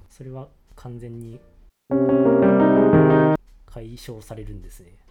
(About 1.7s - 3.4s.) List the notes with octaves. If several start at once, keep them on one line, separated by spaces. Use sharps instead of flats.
C3 C#4
C#4
A#3
G3
D#4
G#3
C3 D#3
D#4